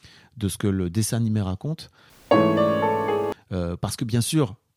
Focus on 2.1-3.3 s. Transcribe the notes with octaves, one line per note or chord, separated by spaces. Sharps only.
G#2 E3 A3 C#5
D5
A4
G#4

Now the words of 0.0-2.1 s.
de ce que le dessin animé raconte,